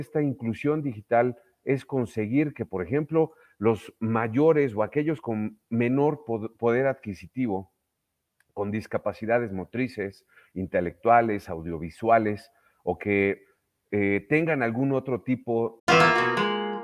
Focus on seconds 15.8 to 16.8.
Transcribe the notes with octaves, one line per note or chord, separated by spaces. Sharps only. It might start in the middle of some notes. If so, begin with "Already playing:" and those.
E2 B3 F4 E5
A#3
B2 F#4
G#3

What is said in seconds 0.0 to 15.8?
esta inclusión digital es conseguir que, por ejemplo, los mayores o aquellos con menor poder adquisitivo, con discapacidades motrices, intelectuales, audiovisuales, o que eh, tengan algún otro tipo